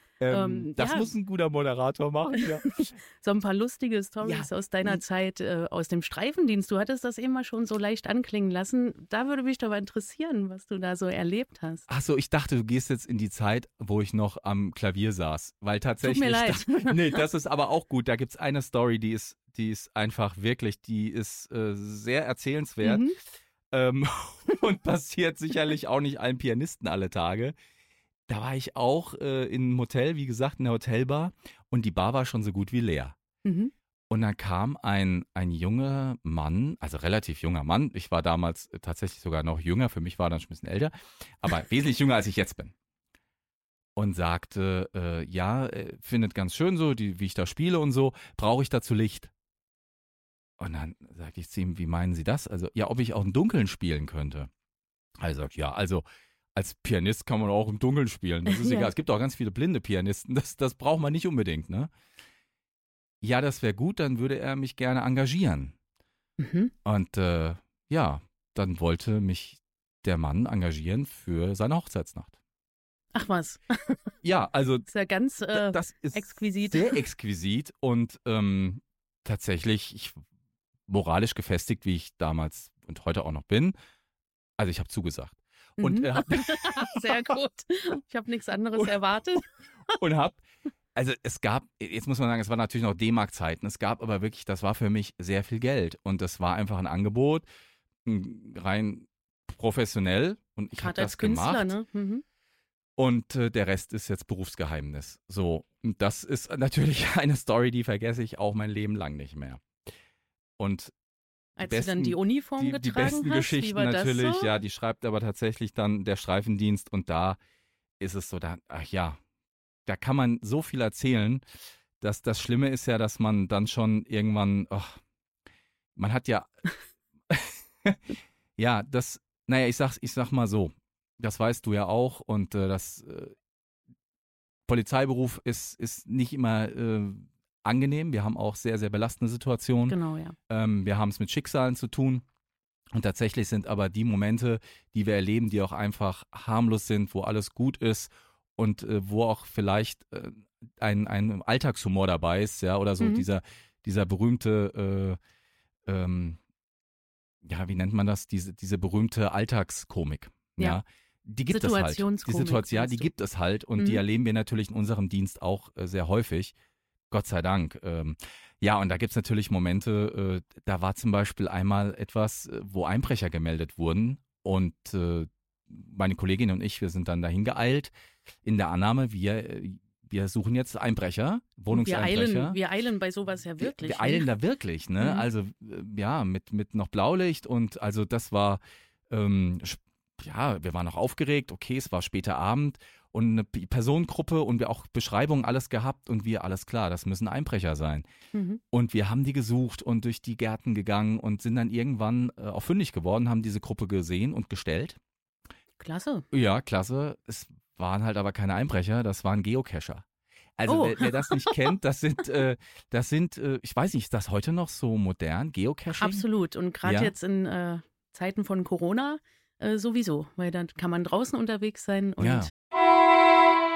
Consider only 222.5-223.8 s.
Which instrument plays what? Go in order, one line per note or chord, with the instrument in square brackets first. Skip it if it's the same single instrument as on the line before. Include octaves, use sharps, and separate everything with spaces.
[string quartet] E4 [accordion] F#4 B5 C6